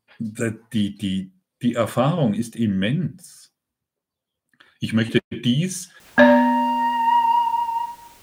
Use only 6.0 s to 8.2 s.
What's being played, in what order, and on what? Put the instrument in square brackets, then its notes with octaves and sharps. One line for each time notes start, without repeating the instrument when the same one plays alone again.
[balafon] B3 D5 [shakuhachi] A#5